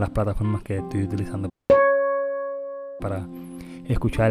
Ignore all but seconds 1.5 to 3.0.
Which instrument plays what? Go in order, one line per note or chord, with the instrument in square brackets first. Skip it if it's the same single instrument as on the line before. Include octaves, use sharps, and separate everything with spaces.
[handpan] C#5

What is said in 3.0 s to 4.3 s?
para escuchar